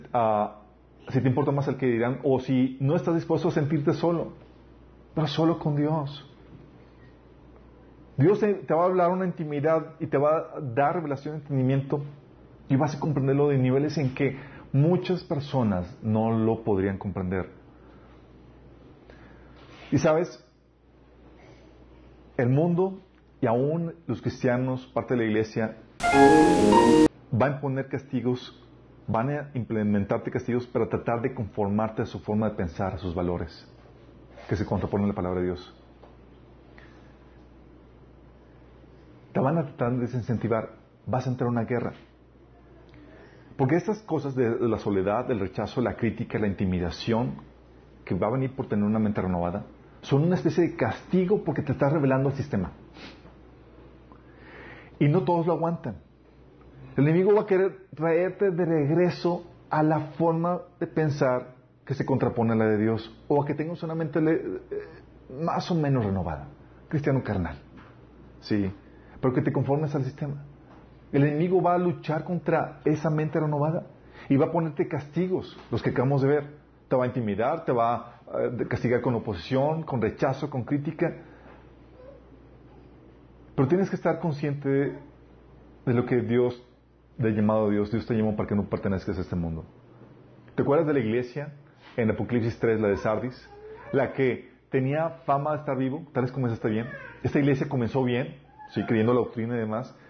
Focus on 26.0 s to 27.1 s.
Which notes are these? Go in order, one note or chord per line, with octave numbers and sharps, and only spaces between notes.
F5
C#3 G#5
D#3
F2
G#2
A#2 A#5
D#3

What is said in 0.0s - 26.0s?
a, si te importa más el que dirán, o si no estás dispuesto a sentirte solo, pero solo con Dios. Dios te, va a hablar una intimidad y te va a dar revelación de entendimiento y vas a comprenderlo de niveles en que muchas personas no lo podrían comprender. Y sabes, el mundo y aún los cristianos, parte de la iglesia,